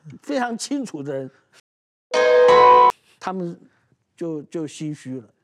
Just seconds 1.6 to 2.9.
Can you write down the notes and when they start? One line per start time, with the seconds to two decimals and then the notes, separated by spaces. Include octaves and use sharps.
2.14 D#4 B4 C5 G#5
2.48 F#4 A4 C5 B5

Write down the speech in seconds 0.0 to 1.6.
非常清楚的人，